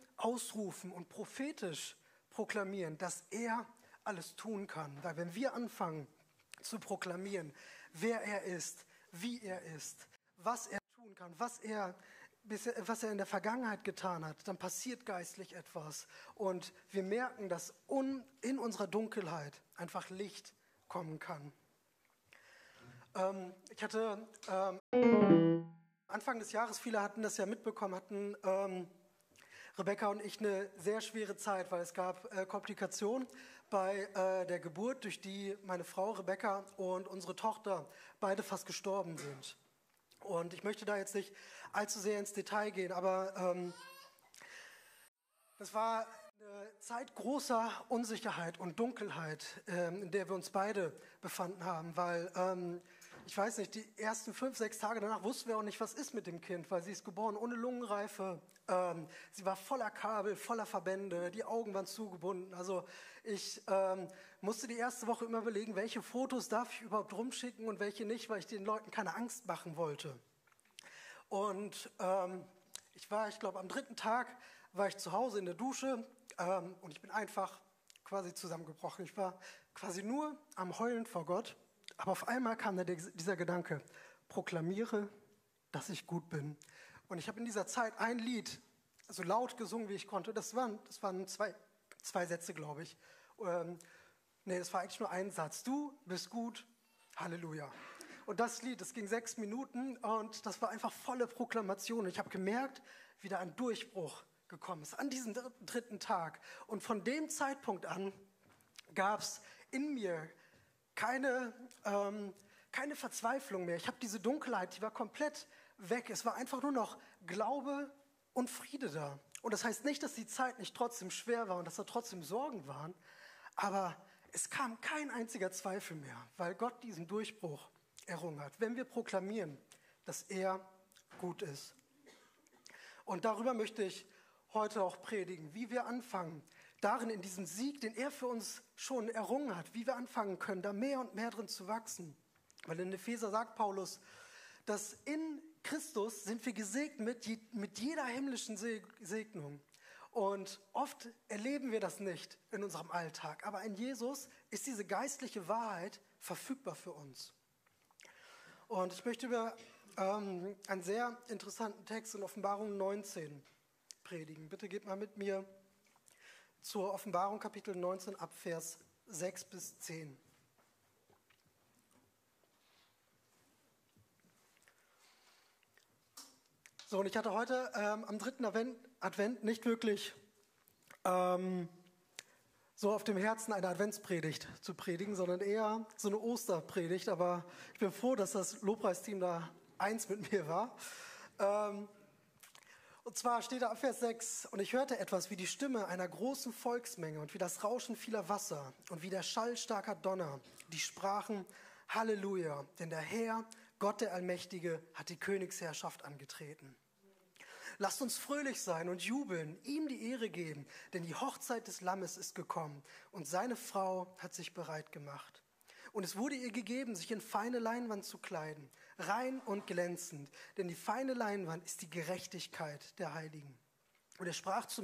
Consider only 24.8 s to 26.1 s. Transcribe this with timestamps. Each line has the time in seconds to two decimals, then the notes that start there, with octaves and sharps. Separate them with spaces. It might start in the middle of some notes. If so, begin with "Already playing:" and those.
24.93 B3
25.02 A#3
25.12 G#3
25.21 G3
25.29 E3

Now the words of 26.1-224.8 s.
Anfang des Jahres, viele hatten das ja mitbekommen, hatten ähm, Rebecca und ich eine sehr schwere Zeit, weil es gab äh, Komplikationen bei äh, der Geburt, durch die meine Frau Rebecca und unsere Tochter beide fast gestorben sind. Und ich möchte da jetzt nicht allzu sehr ins Detail gehen, aber ähm, das war eine Zeit großer Unsicherheit und Dunkelheit, ähm, in der wir uns beide befanden haben, weil ähm, ich weiß nicht, die ersten fünf, sechs Tage danach wussten wir auch nicht, was ist mit dem Kind, weil sie ist geboren ohne Lungenreife. Ähm, sie war voller Kabel, voller Verbände, die Augen waren zugebunden. Also ich ähm, musste die erste Woche immer überlegen, welche Fotos darf ich überhaupt rumschicken und welche nicht, weil ich den Leuten keine Angst machen wollte. Und ähm, ich war, ich glaube, am dritten Tag war ich zu Hause in der Dusche ähm, und ich bin einfach quasi zusammengebrochen. Ich war quasi nur am Heulen vor Gott aber auf einmal kam da dieser Gedanke, proklamiere, dass ich gut bin. Und ich habe in dieser Zeit ein Lied so laut gesungen, wie ich konnte. Das waren, das waren zwei, zwei Sätze, glaube ich. Ähm, nee, das war eigentlich nur ein Satz. Du bist gut, Halleluja. Und das Lied, das ging sechs Minuten und das war einfach volle Proklamation. Und ich habe gemerkt, wie da ein Durchbruch gekommen ist an diesem dritten Tag. Und von dem Zeitpunkt an gab es in mir keine, ähm, keine Verzweiflung mehr. Ich habe diese Dunkelheit, die war komplett weg. Es war einfach nur noch Glaube und Friede da. Und das heißt nicht, dass die Zeit nicht trotzdem schwer war und dass da trotzdem Sorgen waren, aber es kam kein einziger Zweifel mehr, weil Gott diesen Durchbruch errungen hat. Wenn wir proklamieren, dass er gut ist. Und darüber möchte ich heute auch predigen, wie wir anfangen, darin, in diesem Sieg, den er für uns schon errungen hat, wie wir anfangen können, da mehr und mehr drin zu wachsen. Weil in Epheser sagt Paulus, dass in Christus sind wir gesegnet mit, mit jeder himmlischen Segnung. Und oft erleben wir das nicht in unserem Alltag. Aber in Jesus ist diese geistliche Wahrheit verfügbar für uns. Und ich möchte über ähm, einen sehr interessanten Text in Offenbarung 19 predigen. Bitte geht mal mit mir zur Offenbarung Kapitel 19 ab Vers 6 bis 10. So, und ich hatte heute ähm, am dritten Advent, Advent, nicht wirklich ähm, so auf dem Herzen eine Adventspredigt zu predigen, sondern eher so eine Osterpredigt. Aber ich bin froh, dass das Lobpreisteam da eins mit mir war. Ähm, und zwar steht da ab Vers 6, und ich hörte etwas wie die Stimme einer großen Volksmenge und wie das Rauschen vieler Wasser und wie der Schall starker Donner, die sprachen, Halleluja, denn der Herr, Gott der Allmächtige, hat die Königsherrschaft angetreten. Lasst uns fröhlich sein und jubeln, ihm die Ehre geben, denn die Hochzeit des Lammes ist gekommen und seine Frau hat sich bereit gemacht. Und es wurde ihr gegeben, sich in feine Leinwand zu kleiden, rein und glänzend, denn die feine Leinwand ist die Gerechtigkeit der Heiligen. Und er sprach zu